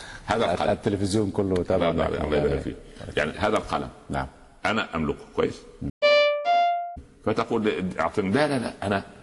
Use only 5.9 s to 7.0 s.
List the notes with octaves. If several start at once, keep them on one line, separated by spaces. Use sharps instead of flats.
D5
F5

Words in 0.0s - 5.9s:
هذا القلم. التلفزيون كله تابع الله يبارك فيك. يعني هذا القلم. نعم. أنا أملكه. كويس.